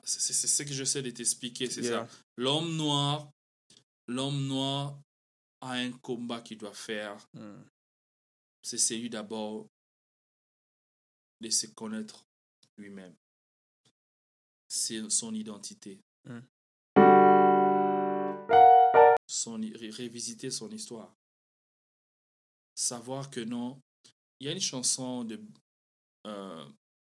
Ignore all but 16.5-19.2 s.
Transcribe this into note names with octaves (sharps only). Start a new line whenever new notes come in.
D3 G3 F#4
A#4 F5 F#5
A#4 D5 F#5 A5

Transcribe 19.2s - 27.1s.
Son, ré- révisiter son histoire. Savoir que non. Il y a une chanson de. Euh,